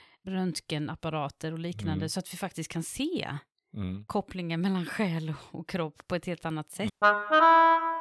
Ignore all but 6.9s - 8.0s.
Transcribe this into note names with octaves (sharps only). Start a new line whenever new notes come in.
G#3
D#4
E4